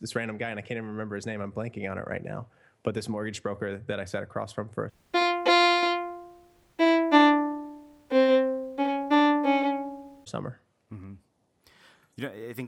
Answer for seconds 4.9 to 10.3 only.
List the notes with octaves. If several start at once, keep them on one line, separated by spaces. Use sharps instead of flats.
F4
F4
E4
D4
C4
C#4
D4
C#4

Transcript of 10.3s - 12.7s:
summer. Mm-hmm. You know, I think